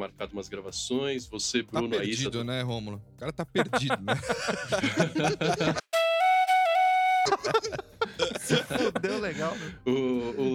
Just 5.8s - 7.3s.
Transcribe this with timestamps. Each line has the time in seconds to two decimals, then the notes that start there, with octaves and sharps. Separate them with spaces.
5.93 E5
6.20 F#5
6.48 F#5
6.66 E5
6.75 F#5